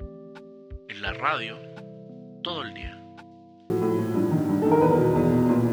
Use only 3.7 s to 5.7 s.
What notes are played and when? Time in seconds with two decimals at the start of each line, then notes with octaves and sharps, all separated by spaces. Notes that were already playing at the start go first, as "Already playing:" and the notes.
Already playing: A2 F3 F#4
3.82 A2
3.98 F3
4.14 G2
4.31 D#3
4.48 G2
4.62 D#3 A4
4.71 A#4
4.81 E2 B4
4.98 B2
5.15 E2
5.32 B2
5.49 A#2